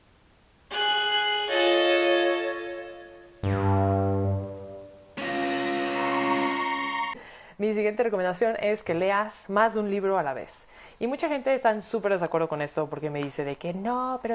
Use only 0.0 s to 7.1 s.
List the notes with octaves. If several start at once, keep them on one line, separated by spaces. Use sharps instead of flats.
G#4 F#6
F4 A4 C#5 D#5
G2
C#4 F4 A#6
A#5 C6 C#6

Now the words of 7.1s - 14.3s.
mi siguiente recomendación es que leas más de un libro a la vez. Y mucha gente está súper desacuerdo con esto porque me dice de que no, pero